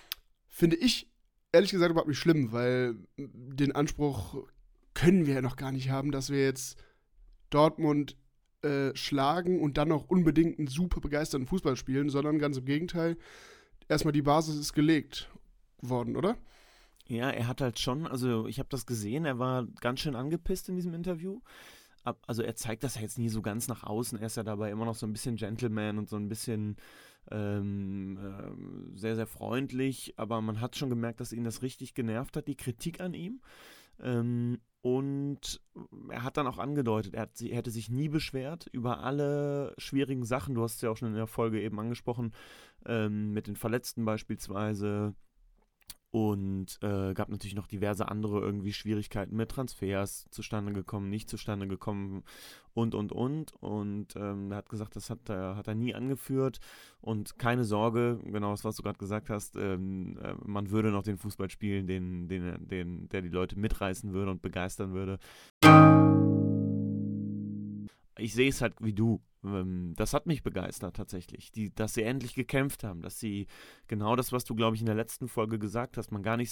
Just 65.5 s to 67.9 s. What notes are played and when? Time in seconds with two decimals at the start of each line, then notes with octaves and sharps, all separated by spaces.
65.63 G#2 D#3 C#4 G5